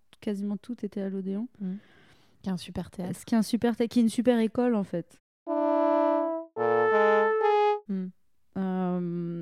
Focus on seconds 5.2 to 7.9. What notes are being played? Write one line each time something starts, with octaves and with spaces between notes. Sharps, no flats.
D4 E4
A#2 A4
G#3
G#4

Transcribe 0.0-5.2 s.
quasiment toutes été à l'Odéon. Qui est un super théâtre. Ce qui est un super, qui est une super école en fait.